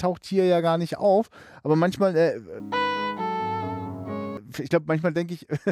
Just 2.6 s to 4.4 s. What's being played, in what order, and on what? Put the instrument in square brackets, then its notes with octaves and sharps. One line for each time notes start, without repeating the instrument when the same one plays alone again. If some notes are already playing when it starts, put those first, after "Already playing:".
Already playing: [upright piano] G#2 C#4
[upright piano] D#3 [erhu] B4
[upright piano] G#3
[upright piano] F#3 [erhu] A4
[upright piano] G#1
F#2
C#3
[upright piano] G#3 [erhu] C#5